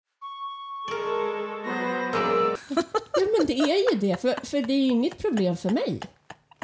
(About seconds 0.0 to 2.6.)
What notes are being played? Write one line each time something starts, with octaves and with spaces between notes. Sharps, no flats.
C#6
G#3 A4 A#4 D5
F#3 B3 C5 A#6
F#3 G#3 A#3 D5 E6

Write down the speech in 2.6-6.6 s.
ja, men det är ju det, för, för det är ju inget problem för mig.